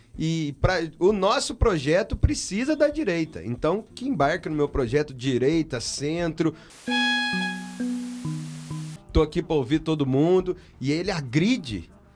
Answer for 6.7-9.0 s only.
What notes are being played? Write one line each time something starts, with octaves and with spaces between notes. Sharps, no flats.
B3 G#5
F#3
B3
D#3
D#3